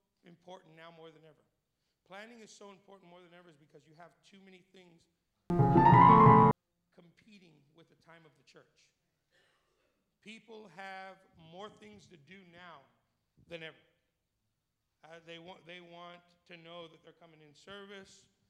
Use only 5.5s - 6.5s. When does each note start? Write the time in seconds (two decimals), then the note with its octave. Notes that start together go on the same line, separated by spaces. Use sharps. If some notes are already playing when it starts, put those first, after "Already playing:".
Already playing: F3
5.59 C#3
5.75 F3 A5
5.85 A#5
5.92 C#3 B5
6.01 C6
6.09 A3 C#6
6.20 C6
6.26 C#3 B5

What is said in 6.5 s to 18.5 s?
competing with the time of the church. People have more things to do now than ever. Uh, they, want, they want to know that they're coming in service.